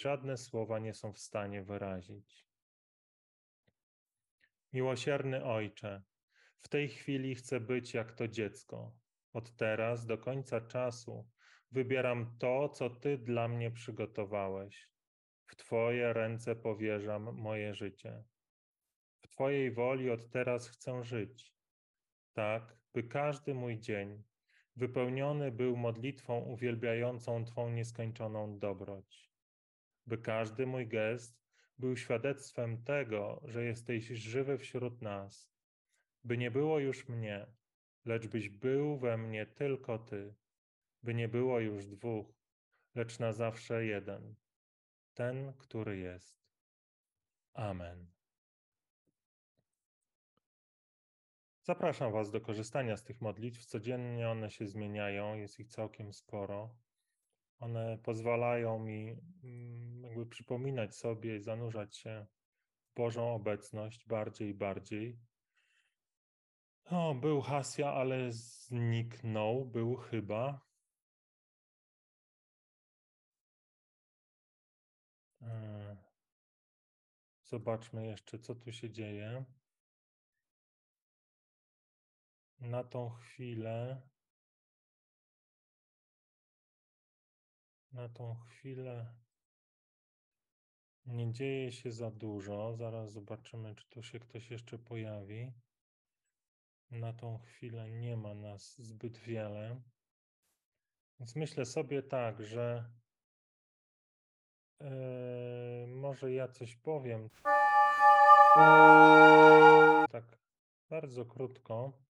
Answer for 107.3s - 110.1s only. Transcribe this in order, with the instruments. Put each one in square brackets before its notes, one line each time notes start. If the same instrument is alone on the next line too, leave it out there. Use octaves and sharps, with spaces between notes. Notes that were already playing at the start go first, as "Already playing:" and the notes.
[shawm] D5 [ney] G#5
[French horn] D#3 [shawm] A#4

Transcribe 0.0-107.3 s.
żadne słowa nie są w stanie wyrazić. Miłosierny Ojcze, w tej chwili chcę być jak to dziecko. Od teraz do końca czasu wybieram to, co Ty dla mnie przygotowałeś. W Twoje ręce powierzam moje życie. W Twojej woli od teraz chcę żyć, tak by każdy mój dzień wypełniony był modlitwą uwielbiającą Twą nieskończoną dobroć, by każdy mój gest był świadectwem tego, że jesteś żywy wśród nas. By nie było już mnie, lecz byś był we mnie tylko Ty, by nie było już dwóch, lecz na zawsze jeden, ten, który jest. Amen. Zapraszam Was do korzystania z tych modlitw. Codziennie one się zmieniają, jest ich całkiem sporo. One pozwalają mi mm, jakby przypominać sobie i zanurzać się w Bożą obecność bardziej i bardziej. O, był Hasia, ale zniknął, był chyba. Zobaczmy jeszcze, co tu się dzieje. Na tą chwilę. Na tą chwilę nie dzieje się za dużo. Zaraz zobaczymy, czy tu się ktoś jeszcze pojawi na tą chwilę nie ma nas zbyt wiele. Więc myślę sobie tak, że yy, może ja coś powiem